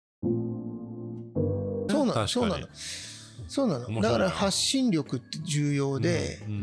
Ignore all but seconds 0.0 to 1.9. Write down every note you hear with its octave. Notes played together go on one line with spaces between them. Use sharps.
A#1 A2 F3 C4 F4
G1 G2 D#3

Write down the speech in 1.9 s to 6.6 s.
そうなの、そうなの。そうなの。だから発信力って重要で、うんうん。